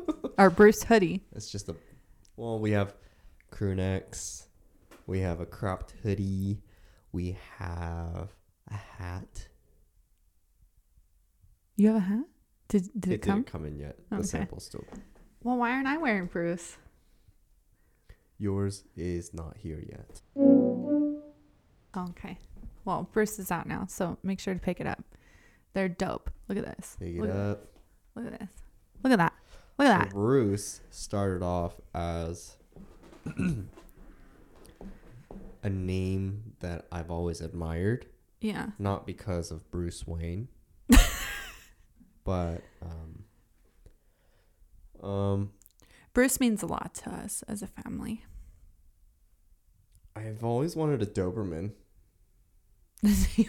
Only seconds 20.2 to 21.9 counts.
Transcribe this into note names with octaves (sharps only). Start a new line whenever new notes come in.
A2 F#3 B3 C#4
D4